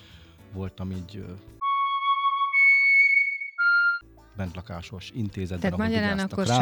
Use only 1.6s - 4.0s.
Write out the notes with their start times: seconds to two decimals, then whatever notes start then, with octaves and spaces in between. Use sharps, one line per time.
1.62 C#6
2.53 C#7
3.59 F6